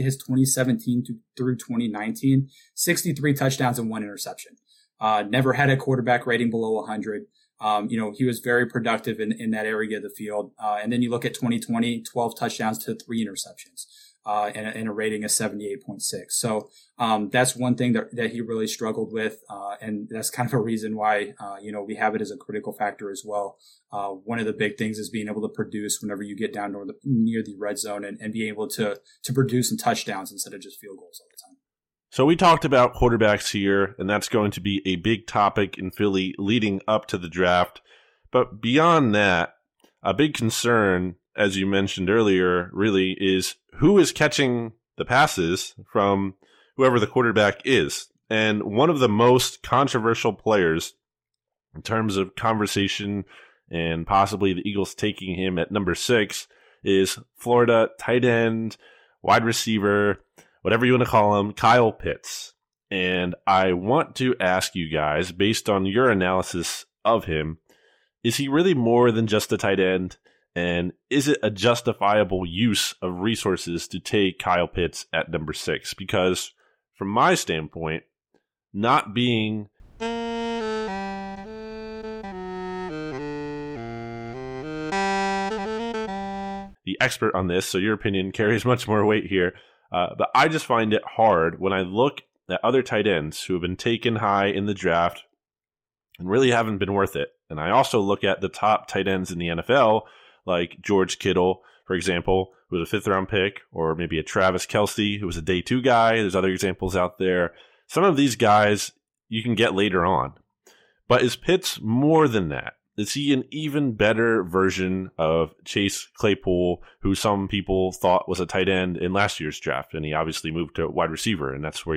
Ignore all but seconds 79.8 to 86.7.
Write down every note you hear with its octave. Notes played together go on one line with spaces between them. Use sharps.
A#3
A3
G3
G3
A3
A3
G3
F#3
D#3
C3
D3
A#2
C3
D#3
G3
A3
G3
A3
A#3
A3
G3